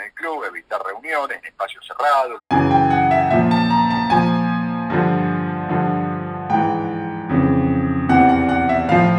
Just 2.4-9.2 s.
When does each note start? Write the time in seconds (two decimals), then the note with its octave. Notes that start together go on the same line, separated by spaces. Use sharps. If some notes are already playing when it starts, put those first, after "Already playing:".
2.51 F#2 C#3 E3 G#5
2.71 G5
2.90 F#5
3.11 E5
3.30 A#2 F3 E5
3.51 A5
3.70 A#5
3.90 A5
4.10 A#2 F3 G#5
4.90 G2 D3 F3
5.69 G2 D3 F3
6.50 G#2 E3 G5
7.29 F2 C#3 E3
8.09 E2 C3 E3 F#5
8.29 F#5
8.49 F#5
8.69 E5
8.89 A2 F3 F5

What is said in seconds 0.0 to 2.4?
en el club, evitar reuniones en espacios cerrados,